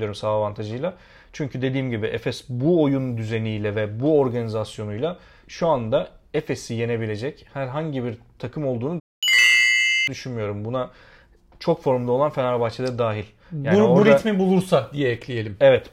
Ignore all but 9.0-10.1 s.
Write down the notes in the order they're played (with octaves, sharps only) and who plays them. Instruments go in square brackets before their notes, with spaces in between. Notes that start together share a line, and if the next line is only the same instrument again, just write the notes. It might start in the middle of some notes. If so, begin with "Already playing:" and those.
[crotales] F#7
C7
B6
E7
F7